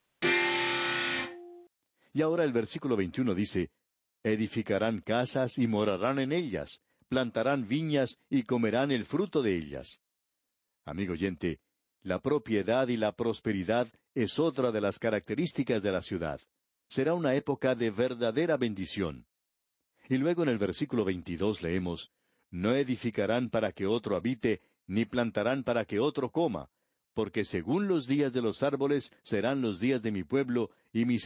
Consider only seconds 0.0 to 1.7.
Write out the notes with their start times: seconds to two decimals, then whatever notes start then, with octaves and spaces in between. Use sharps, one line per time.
0.23 C4 D4 F4 G4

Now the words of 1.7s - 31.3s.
Y ahora el versículo 21 dice, Edificarán casas y morarán en ellas, plantarán viñas y comerán el fruto de ellas. Amigo oyente, la propiedad y la prosperidad es otra de las características de la ciudad. Será una época de verdadera bendición. Y luego en el versículo 22 leemos, No edificarán para que otro habite, ni plantarán para que otro coma, porque según los días de los árboles serán los días de mi pueblo, y mis